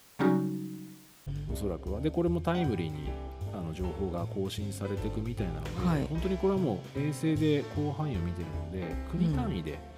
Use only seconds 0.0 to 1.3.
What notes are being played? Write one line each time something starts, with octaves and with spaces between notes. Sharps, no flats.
C#3 F#3 G3 C#4 D#4 F#4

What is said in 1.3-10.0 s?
ん。おそらくは。でこれもタイムリーにあの情報が更新されていくみたいなので、はい。本当にこれはもう衛星で広範囲を見てるので国単位で、